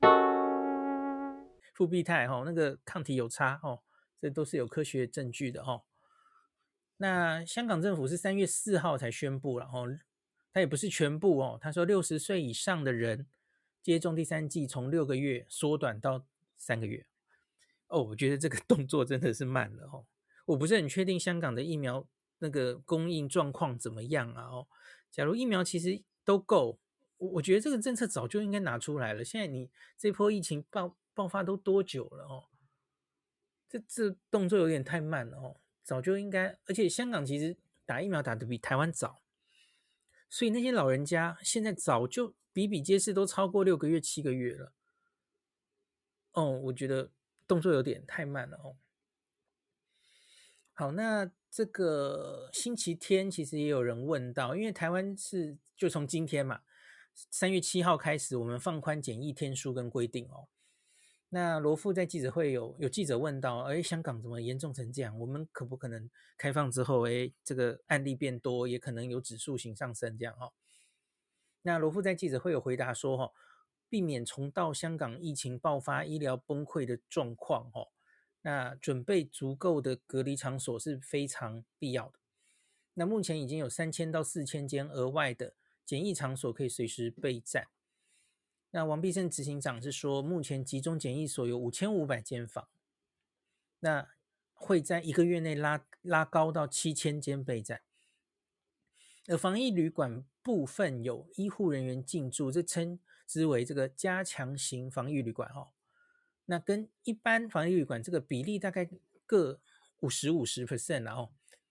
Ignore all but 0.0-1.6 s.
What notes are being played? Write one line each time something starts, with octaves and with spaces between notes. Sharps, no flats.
C#4 F#4 G4 A4 A#4 D#5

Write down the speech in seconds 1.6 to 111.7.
复必泰，吼，那个抗体有差，哦，这都是有科学证据的，哦。那香港政府是三月四号才宣布了，吼，它也不是全部哦，他说六十岁以上的人接种第三剂从六个月缩短到三个月。哦，我觉得这个 动作真的是慢了，哦。我不是很确定香港的疫苗那个供应状况怎么样啊？哦，假如疫苗其实都够，我我觉得这个政策早就应该拿出来了。现在你这波疫情爆爆发都多久了？哦，这这动作有点太慢了哦，早就应该。而且香港其实打疫苗打得比台湾早，所以那些老人家现在早就比比皆是，都超过六个月、七个月了。哦，我觉得动作有点太慢了哦。好，那这个星期天其实也有人问到，因为台湾是就从今天嘛，三月七号开始，我们放宽检疫天数跟规定哦。那罗富在记者会有有记者问到，哎，香港怎么严重成这样？我们可不可能开放之后，哎，这个案例变多，也可能有指数型上升这样哦？那罗富在记者会有回答说，哈，避免重蹈香港疫情爆发、医疗崩溃的状况，哦。那准备足够的隔离场所是非常必要的。那目前已经有三千到四千间额外的检疫场所可以随时备战。那王必胜执行长是说，目前集中检疫所有五千五百间房，那会在一个月内拉拉高到七千间备战。而防疫旅馆部分有医护人员进驻，这称之为这个加强型防疫旅馆哦。那跟一般防疫旅馆这个比例大概各 五十五十 percent 然后，